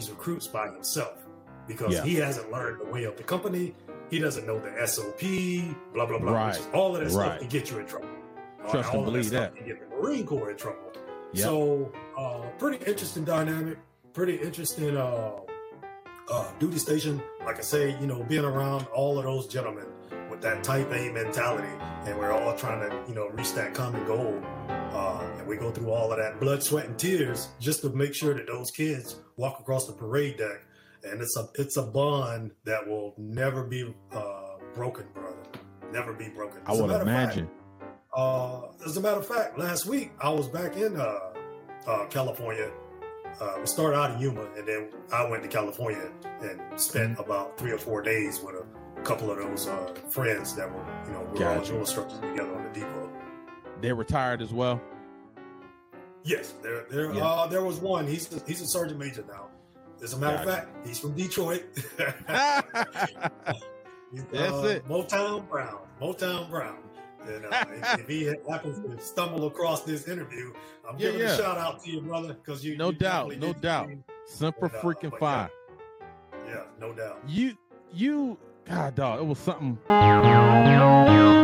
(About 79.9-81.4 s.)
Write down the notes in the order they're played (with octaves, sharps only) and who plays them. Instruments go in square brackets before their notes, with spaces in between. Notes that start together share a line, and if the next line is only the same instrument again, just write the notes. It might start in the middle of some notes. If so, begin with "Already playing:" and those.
Already playing: [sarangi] G#3
[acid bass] G#2
[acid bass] A#2 [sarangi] G#3
[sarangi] A#3
[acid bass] C#3
[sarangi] C#4
[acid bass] G#2 [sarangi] D#4